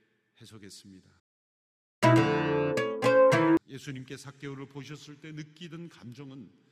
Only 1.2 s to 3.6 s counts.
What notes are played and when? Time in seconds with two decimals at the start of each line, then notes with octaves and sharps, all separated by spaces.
2.03 B2 D#4 E4
2.16 F2 D3
2.77 C#4
3.02 C4 C#4 C5
3.32 D#3 E3 E4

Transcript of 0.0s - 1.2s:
해석했습니다.